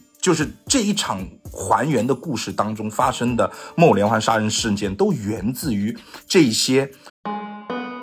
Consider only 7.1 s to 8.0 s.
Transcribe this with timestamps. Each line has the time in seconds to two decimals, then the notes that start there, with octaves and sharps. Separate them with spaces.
7.25 G#3
7.70 B3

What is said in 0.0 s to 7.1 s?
就是这一场还原的故事当中发生的木偶连环杀人事件，都源自于这些